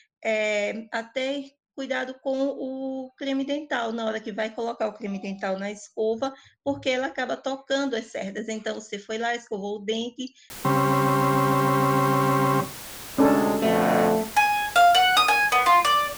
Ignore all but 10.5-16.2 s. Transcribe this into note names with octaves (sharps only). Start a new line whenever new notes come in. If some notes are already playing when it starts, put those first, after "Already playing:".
C#3 G3 C4
D2 C3 G#3 C#4 D4 A4
F2 B2 D3 A3
G#5
F5
F#5
D#6
G#5
B3
F4
D5